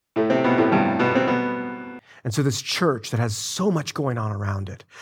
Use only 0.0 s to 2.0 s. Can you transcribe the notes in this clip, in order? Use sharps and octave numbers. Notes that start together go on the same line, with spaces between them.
A2 A3
C3 C4
B2 B3
A2 A3
G2 G3
B2 B3
C4
B2 B3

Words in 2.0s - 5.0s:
And so this church that has so much going on around it,